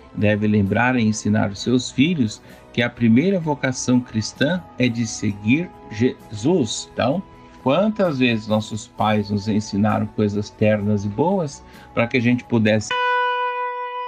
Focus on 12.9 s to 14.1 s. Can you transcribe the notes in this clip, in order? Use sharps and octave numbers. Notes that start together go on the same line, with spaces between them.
B4